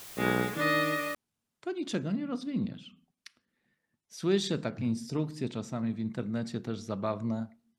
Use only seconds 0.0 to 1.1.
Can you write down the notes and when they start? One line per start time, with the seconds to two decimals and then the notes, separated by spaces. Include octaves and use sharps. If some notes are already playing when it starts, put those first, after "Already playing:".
0.17 B1 G#3
0.56 D#3 D4 D#5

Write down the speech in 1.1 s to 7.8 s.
to niczego nie rozwiniesz. Słyszę takie instrukcje czasami w internecie też zabawne.